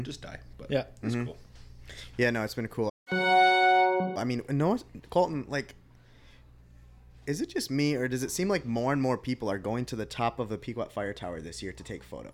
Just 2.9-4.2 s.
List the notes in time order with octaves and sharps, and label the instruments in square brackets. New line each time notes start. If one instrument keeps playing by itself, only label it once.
[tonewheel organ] F#3 [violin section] F#5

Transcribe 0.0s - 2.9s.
just die. But Yeah. it's cool. Yeah, no, it's been cool.